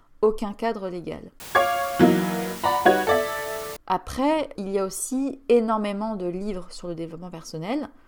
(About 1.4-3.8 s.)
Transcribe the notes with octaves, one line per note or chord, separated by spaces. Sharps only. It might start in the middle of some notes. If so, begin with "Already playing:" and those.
C#5 F5 C#6 D6 G#6
E3 F#3 A#3 D#4
D5 F#5 A#5 B5
G3 D#4 F#4 B4 C#5 G#6
A4 D5 E5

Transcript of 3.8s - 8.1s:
Après, il y a aussi énormément de livres sur le développement personnel.